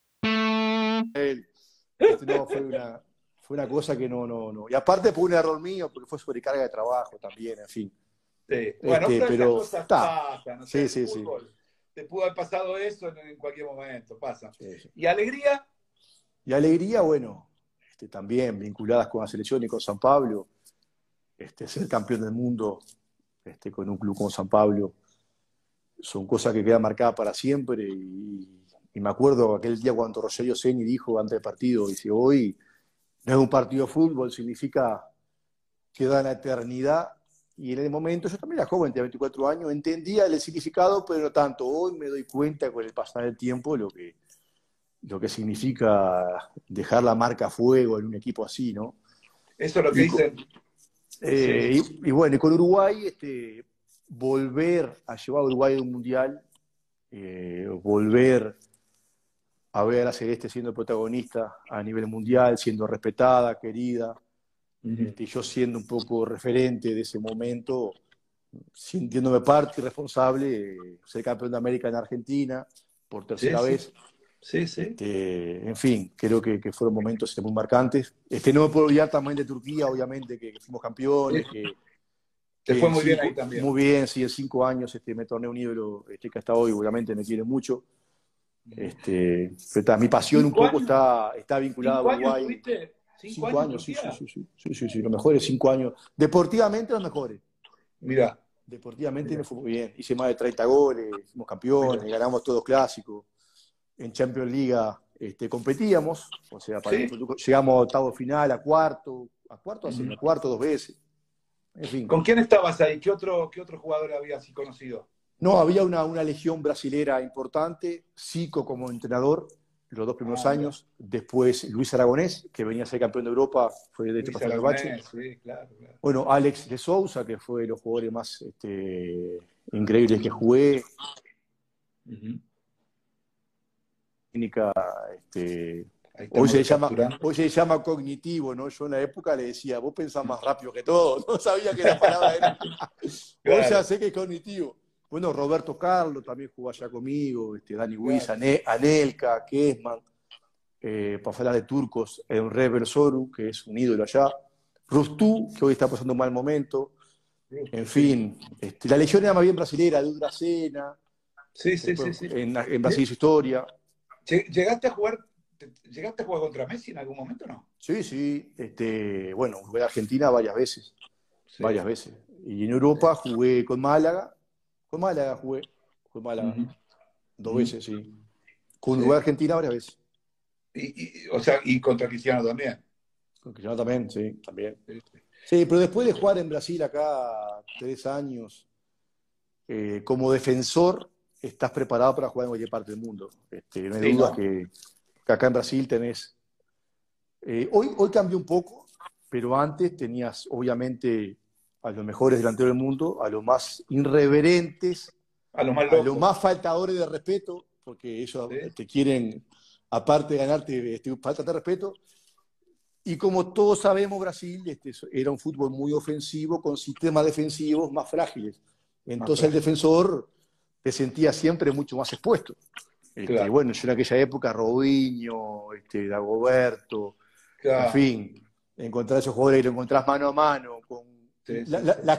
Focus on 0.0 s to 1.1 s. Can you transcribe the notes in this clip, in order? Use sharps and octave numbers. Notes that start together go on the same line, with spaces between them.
A3